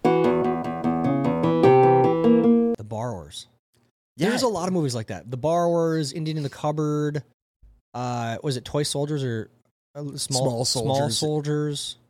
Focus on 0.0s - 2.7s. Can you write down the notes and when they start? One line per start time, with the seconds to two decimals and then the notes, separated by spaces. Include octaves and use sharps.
0.05 E3 F#4
0.24 E2
0.44 E2
0.64 E2
0.84 E2
1.04 C#3
1.24 E2
1.43 E3
1.63 C3 G4
1.83 E3
2.04 E3
2.24 A#3
2.43 A#3